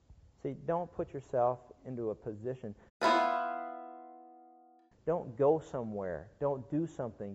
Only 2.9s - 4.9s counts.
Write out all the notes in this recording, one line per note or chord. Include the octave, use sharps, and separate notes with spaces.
B3 E4 F4 B4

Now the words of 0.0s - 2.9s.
See, don't put yourself into a position.